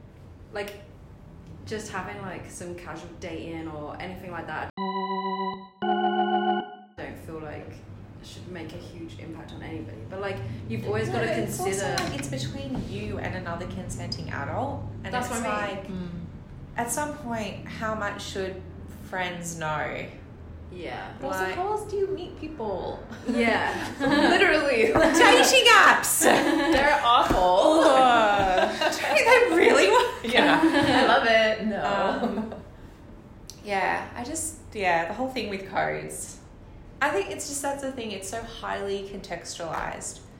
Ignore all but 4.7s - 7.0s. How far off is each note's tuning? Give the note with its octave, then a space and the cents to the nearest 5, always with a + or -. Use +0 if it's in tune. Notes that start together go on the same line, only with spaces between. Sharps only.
G3 -45 B5 +0
G#3 -10 F4 +20 F#5 +0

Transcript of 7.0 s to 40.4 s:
I don't feel like should make a huge impact on anybody. But like, you've always No, got to but it's also consider. like it's between you and another consenting adult, and That's it's what I mean. like Mm. at some point, how much should friends know? yeah, But also, like, how else do you meet people? yeah. Literally, Dating apps. they're awful. Oh. they really work. yeah, I love it. No. Um, yeah, I just yeah, the whole thing with codes. I think it's just that's the thing. It's so highly contextualized,